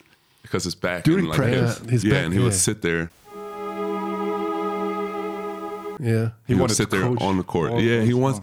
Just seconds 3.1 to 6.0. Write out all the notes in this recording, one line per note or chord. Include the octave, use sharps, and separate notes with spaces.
G3 E4 G#4